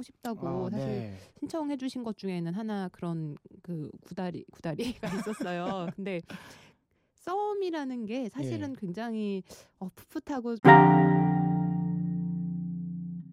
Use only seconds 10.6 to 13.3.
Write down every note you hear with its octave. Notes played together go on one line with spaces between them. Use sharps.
F2 D3 G4 G#4 F5 A#5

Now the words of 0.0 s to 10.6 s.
싶다고 아, 사실 네. 신청해주신 것 중에는 하나 그런 그 구다리 구다리가 있었어요. 근데 썸이라는 게 사실은 굉장히 어, 풋풋하고